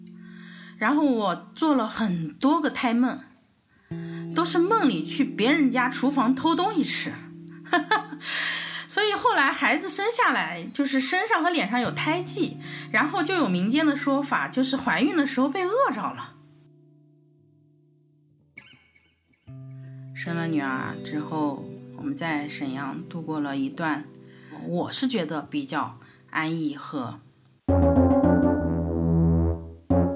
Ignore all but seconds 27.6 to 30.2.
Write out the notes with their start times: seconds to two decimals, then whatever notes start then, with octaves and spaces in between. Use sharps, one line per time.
27.69 F2 C#4
27.82 E2 C#4
27.96 F2 C4
28.10 C#4
28.23 F2 D4
28.42 F2 D4
28.60 E2
29.90 F2 C#4